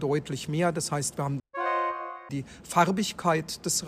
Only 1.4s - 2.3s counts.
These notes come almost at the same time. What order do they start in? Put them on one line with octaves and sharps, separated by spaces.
C#5 F4 F#5 C5 D#5